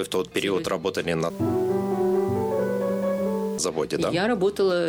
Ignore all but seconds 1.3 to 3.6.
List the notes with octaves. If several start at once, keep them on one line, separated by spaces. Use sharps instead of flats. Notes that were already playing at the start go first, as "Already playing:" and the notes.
Already playing: G3
B2 E4
F#4
G3 G4
F#4
G3
G4
B2
A4
C#5
G3 B4
C#5
G3
C#5
G3
A4